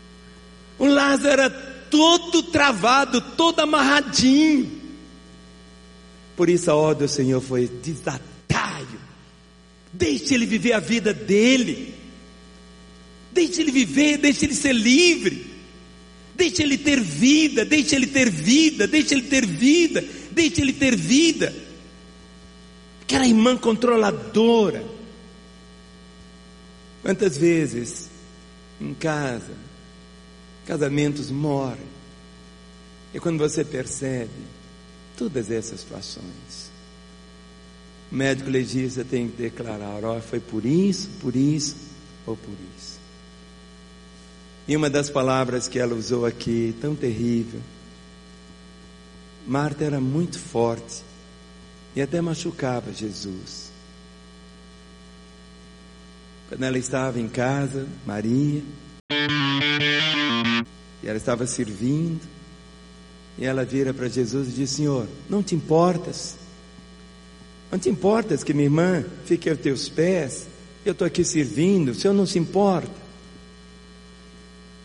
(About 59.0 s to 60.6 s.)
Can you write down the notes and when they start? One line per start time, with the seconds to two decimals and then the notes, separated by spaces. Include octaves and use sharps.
59.11 D3
59.29 D3
59.40 C#3
59.61 D3
59.80 D3
60.00 D#3
60.14 D3
60.29 A#2
60.44 A#2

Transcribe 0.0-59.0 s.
O Lázaro era todo travado, todo amarradinho. Por isso a ordem do Senhor foi: desatai-o, deixe ele viver a vida dele, deixe ele viver, deixe ele ser livre, deixe ele ter vida, deixe ele ter vida, deixe ele ter vida, deixe ele ter vida. Aquela irmã controladora. Quantas vezes em casa casamentos morrem. E quando você percebe, todas essas situações. O médico legista tem que declarar: ó, foi por isso, por isso ou por isso. E uma das palavras que ela usou aqui, tão terrível, Marta era muito forte e até machucava Jesus. Quando ela estava em casa, Maria,